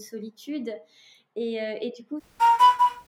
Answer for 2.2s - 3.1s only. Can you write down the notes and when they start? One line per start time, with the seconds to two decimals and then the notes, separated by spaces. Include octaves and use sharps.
2.40 A#5
2.59 B5
2.79 B5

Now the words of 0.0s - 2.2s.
solitude. Et, euh, et du coup,